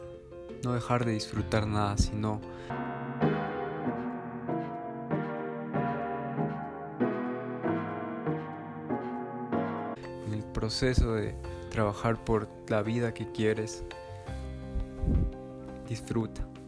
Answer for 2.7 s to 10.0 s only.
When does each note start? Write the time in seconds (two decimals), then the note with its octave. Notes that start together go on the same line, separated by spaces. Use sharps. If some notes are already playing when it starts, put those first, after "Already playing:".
Already playing: C#2 B2 A#3
3.21 D#2 D#3 G#3 B3 G4
3.85 E2 B2 A#3
4.48 C#3 E3 A#3 E4
5.11 D#3 G3 A#3
5.74 D#2 C#3 G3 A#3
6.37 D#2 D#3 G#3 C#4
7.00 B2 G#3 B3 E4
7.63 G#2 E3 A#3 E4
8.26 E2 D#3 A#3
8.89 B2 A#3 C#4 G#4
9.52 G#2 E3 A#3 C#4 E4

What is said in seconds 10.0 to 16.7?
en el proceso de trabajar por la vida que quieres. Disfruta